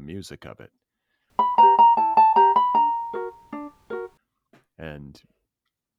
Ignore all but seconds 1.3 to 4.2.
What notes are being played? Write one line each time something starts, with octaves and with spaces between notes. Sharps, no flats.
B5
G4 B4 A#5
A#5
E4 A5
A5
G4 B4 A#5
B5
D4 A#5
F#4 A#4
D4
F#4 A#4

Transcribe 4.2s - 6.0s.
And